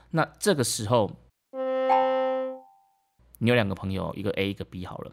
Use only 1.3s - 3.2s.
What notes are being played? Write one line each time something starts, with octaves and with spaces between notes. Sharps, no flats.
C4
G5 A5 B5